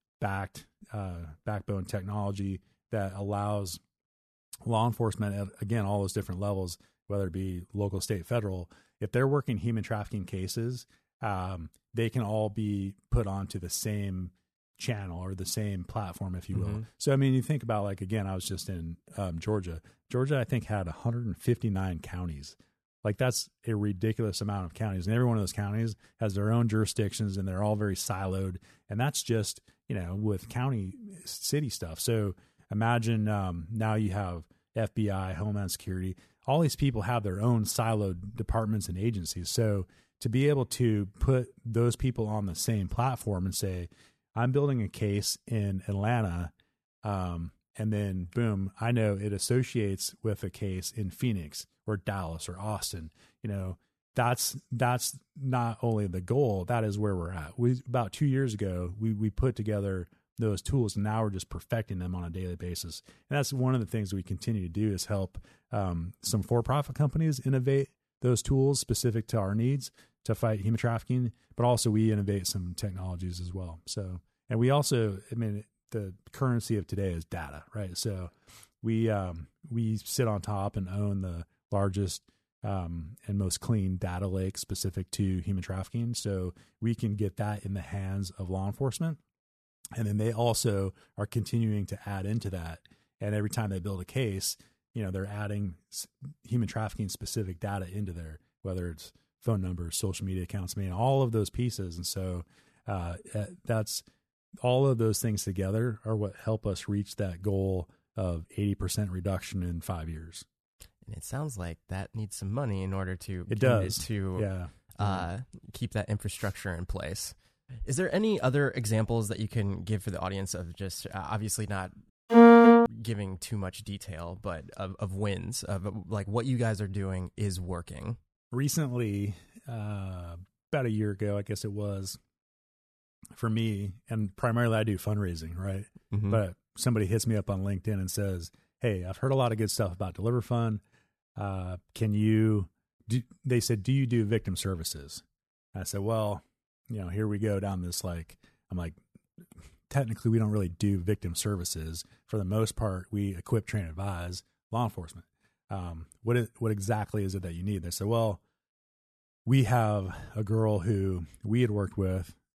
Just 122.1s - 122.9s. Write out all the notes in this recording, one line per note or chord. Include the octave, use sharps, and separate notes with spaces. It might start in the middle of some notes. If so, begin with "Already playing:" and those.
A#3